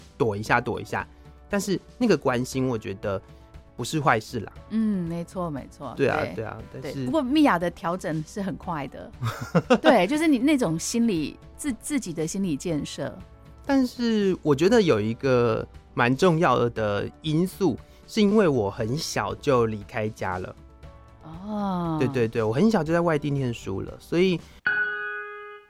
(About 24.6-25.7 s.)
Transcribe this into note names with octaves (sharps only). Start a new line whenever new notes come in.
G#4 F#6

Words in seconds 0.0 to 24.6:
躲一下躲一下，但是那个关心，我觉得。不是坏事啦，嗯，没错，没错，对啊，对啊，但是不过米娅的调整是很快的，对，就是你那种心理自自己的心理建设。但是我觉得有一个蛮重要的因素，是因为我很小就离开家了。哦，对对对，我很小就在外地念书了，所以